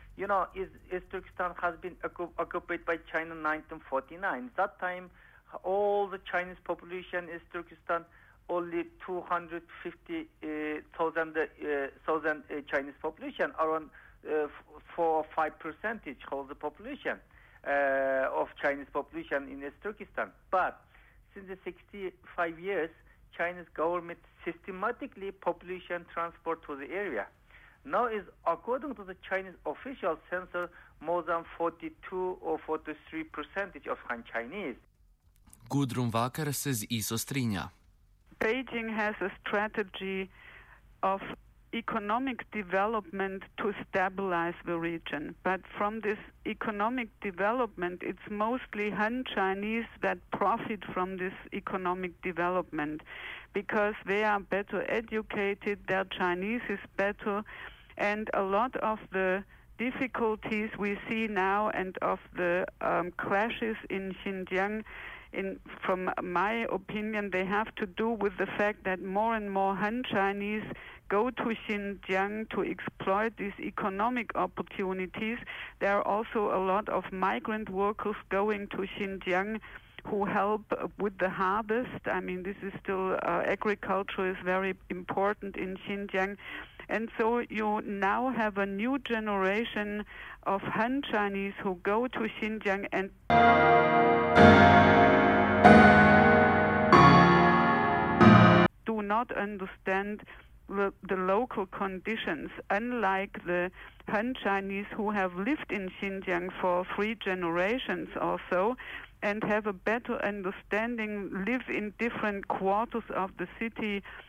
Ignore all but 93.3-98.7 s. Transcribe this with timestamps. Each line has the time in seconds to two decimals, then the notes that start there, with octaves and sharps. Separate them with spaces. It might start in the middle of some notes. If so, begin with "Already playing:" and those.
Already playing: F2 D#3 A#3 F5
94.35 G#1 F#2 D#3 G#3 F5
95.64 D#2 D#3 G#3 B3 F#5
96.92 D#2 C#3 F3 C#6
98.21 A#1 G#2 F3 D#6